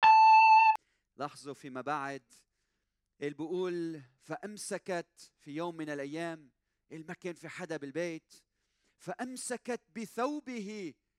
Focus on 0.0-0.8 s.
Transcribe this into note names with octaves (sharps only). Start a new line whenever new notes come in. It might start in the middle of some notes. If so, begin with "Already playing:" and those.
A5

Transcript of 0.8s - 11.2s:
لاحظوا فيما بعد اللي بيقول فأمسكت في يوم من الأيام اللي ما كان في حدا بالبيت فأمسكت بثوبه